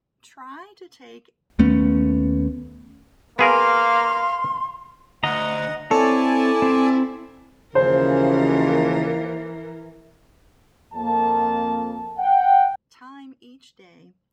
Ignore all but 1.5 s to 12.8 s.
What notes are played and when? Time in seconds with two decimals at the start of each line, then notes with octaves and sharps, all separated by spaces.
1.59 D#2 A3 B3 C#4
3.39 A#3 B3 G#4 A#4 F5 C6
5.24 D2 D#5 F#5 A#5
5.91 C4 E4 A4 C#5 D5 G#5 A5
6.62 C4
7.75 D#2 C#3 E3 F3 A#4 C5
10.94 F2 A#3 A5
12.18 F#5 G5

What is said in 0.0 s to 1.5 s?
try to take